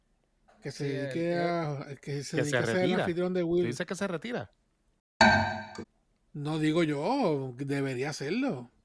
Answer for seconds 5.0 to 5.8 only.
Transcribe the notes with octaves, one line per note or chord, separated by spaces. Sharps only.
F#5 G5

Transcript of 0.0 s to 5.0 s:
Que se dedique a. Que se, dedique a ser el anfitrión de Will. Dice que se retira.